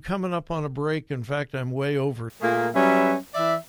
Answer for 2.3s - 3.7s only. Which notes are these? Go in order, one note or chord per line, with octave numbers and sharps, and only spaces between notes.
A#2 A3 A#3 G#4 A#4
F#3 G3 C#4 B4 E5
E3 D5 E5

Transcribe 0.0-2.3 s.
coming up on a break. In fact, I'm way over